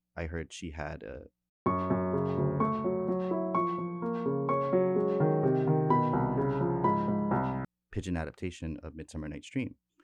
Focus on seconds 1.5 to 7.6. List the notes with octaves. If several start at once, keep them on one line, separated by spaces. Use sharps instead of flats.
F#2 C#6
F#2
C#3
D2
A3 C#6
F#3
F#3
E4
F3 C#6
F3
A#3
C#3
C#4 C#6
F#3
G#3
D#3
C3
D#3
B2 B5
C2
C#3
F3
G#2 B5
G#2
C2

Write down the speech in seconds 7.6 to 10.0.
Pidgin adaptation of Midsummer Night's Dream.